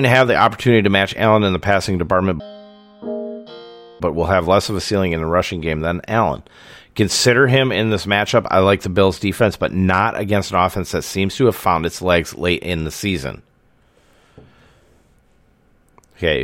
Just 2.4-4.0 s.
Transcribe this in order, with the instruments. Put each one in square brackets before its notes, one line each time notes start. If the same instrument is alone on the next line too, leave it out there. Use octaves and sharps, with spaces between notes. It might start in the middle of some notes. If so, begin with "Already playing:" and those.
Already playing: [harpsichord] G#3 C4
[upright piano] A#3 G#4 D#5
[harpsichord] F3 A#3